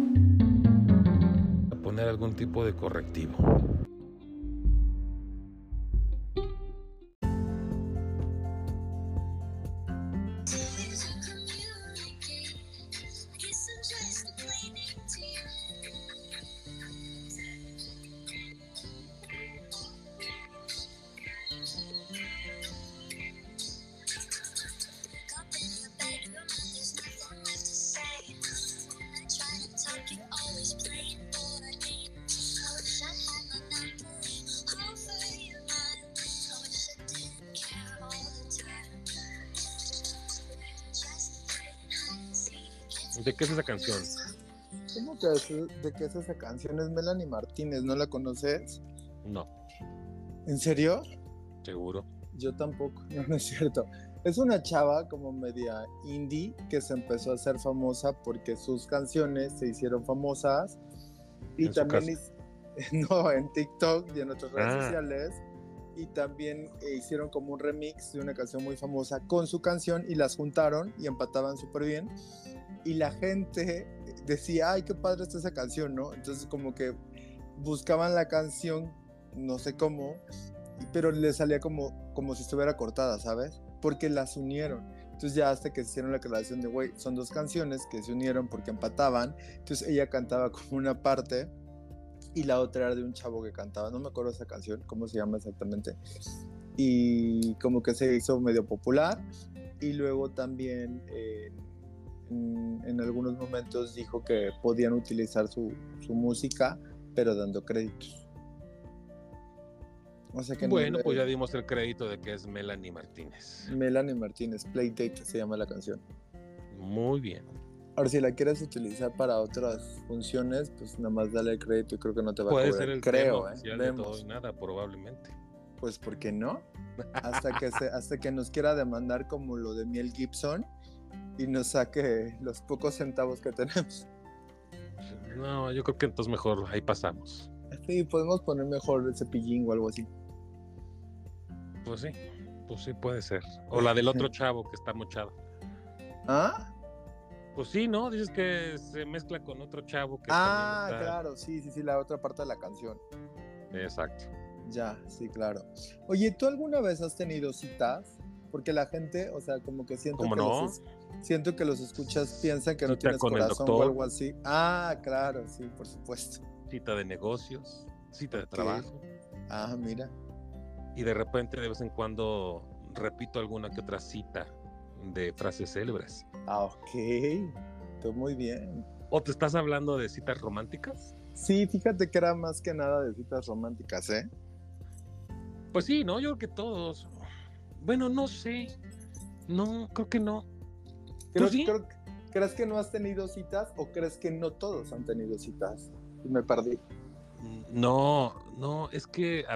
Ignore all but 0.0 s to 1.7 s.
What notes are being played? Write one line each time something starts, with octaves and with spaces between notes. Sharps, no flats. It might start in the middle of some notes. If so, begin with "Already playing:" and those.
Already playing: B3 C#4
F#2
A1 A3 B3
A2 G#3 A#3
F2 F#3 G#3
F3 G3
F2
F3 G3
E1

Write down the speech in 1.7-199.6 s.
a poner algún tipo de correctivo. ¿De qué es esa canción? ¿Cómo que es, de qué es esa canción? Es Melanie Martínez, ¿no la conoces? No, ¿En serio? seguro. Yo tampoco, no, no es cierto. Es una chava como media indie que se empezó a hacer famosa porque sus canciones se hicieron famosas y también no en TikTok y en otras redes Ah. sociales y también eh, hicieron como un remix de una canción muy famosa con su canción y las juntaron y empataban súper bien y la gente decía, ay, qué padre está esa canción, ¿no? Entonces como que buscaban la canción, no sé cómo, pero le salía como, como si estuviera cortada, ¿sabes? Porque las unieron. Entonces ya hasta que hicieron la aclaración de, güey, son dos canciones que se unieron porque empataban. Entonces ella cantaba como una parte y la otra era de un chavo que cantaba, no me acuerdo esa canción, cómo se llama exactamente. Y como que se hizo medio popular y luego también eh, en, en algunos momentos dijo que podían utilizar su, su música, pero dando créditos. O sea que no Bueno, pues ya dimos el crédito de que es Melanie Martínez. Melanie Martínez, Playdate se llama la canción. Muy bien. Ahora, si la quieres utilizar para otras funciones, pues nada más dale el crédito y creo que no te va Puede a cobrar. ser el creo, tema ¿eh? de todo y nada, probablemente. Pues, ¿por qué no? Hasta que, se- hasta que nos quiera demandar como lo de Miel Gibson y nos saque los pocos centavos que tenemos. No, yo creo que entonces mejor ahí pasamos. Sí, podemos poner mejor el cepillín o algo así. Pues sí, pues sí puede ser. O la del otro chavo que está mochado. ¿Ah? Pues sí, ¿no? Dices que se mezcla con otro chavo que Ah, está- claro, sí, sí, sí, la otra parte de la canción. Exacto. Ya, sí, claro. Oye, ¿tú alguna vez has tenido citas? Porque la gente, o sea, como que siento ¿Cómo que no? los siento que los escuchas piensan que no Cita tienes con el corazón o algo así. Ah, claro, sí, por supuesto. Cita de negocios, cita de trabajo. Ah, mira. Y de repente de vez en cuando repito alguna que otra cita de frases célebres. Ah, ok. Tú muy bien. ¿O te estás hablando de citas románticas? Sí, fíjate que era más que nada de citas románticas, ¿eh? Pues sí, ¿no? Yo creo que todos. Bueno, no sé. No, creo que no. Creo- sí? creo- ¿Crees que no has tenido citas o crees que no todos han tenido citas? Y me perdí. No, no, es que, a